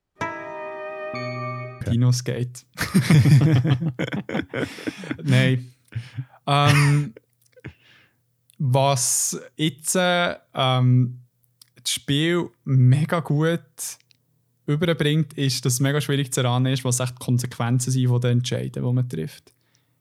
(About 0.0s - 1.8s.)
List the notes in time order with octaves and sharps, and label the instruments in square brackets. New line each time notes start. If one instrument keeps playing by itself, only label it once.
[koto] E4 [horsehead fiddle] G4 D#5 [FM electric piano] A#5
[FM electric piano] B2 D6 C#7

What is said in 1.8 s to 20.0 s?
den Dinos geht. Nein. Ähm, was jetzt ähm, das Spiel mega gut überbringt, ist, dass es mega schwierig zu erahnen ist, was echt die Konsequenzen sind von den Entscheidungen, die man trifft.